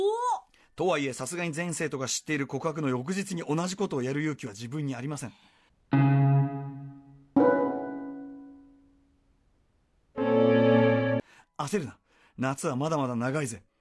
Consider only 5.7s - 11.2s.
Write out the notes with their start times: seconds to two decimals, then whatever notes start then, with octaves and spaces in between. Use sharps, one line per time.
5.93 C#3
7.36 C#4 E4 B4
10.18 A#2 C4 C#4 A4 D5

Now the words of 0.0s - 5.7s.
とはいえさすがに全生徒が知っている告白の翌日に同じことをやる勇気は自分にありません。